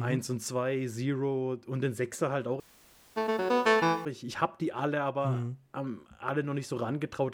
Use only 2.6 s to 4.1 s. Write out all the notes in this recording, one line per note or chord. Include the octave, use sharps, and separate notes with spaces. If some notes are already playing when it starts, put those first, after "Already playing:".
A3
A3
F#3
B3
A3
E3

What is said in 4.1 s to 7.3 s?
Ich, ich habe die alle, aber Mhm. alle noch nicht so rangetraut.